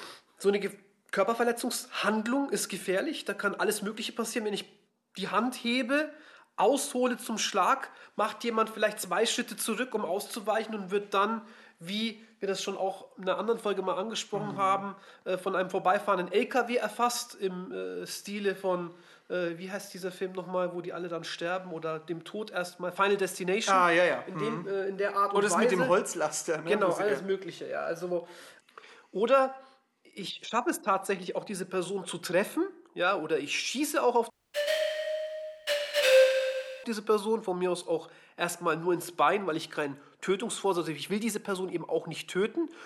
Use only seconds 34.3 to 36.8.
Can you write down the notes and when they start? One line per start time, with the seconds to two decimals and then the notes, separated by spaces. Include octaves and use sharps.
34.55 D5
34.66 D#5
35.68 D5
35.94 D5
36.02 C5